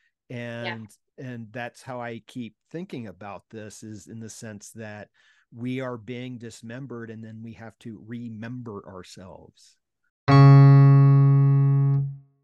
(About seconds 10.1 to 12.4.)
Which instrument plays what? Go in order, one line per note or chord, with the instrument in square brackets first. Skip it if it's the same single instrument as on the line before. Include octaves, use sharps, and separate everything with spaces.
[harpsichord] C#3 C#6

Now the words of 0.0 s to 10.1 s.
and yeah. and that's how i keep thinking about this is in the sense that we are being dismembered and then we have to remember ourselves